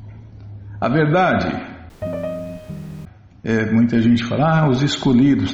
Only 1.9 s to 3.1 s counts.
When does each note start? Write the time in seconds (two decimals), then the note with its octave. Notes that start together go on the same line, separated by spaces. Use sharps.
2.02 G2 F3 C4 D#5
2.13 D5
2.23 D#5
2.68 F2 D#3 G3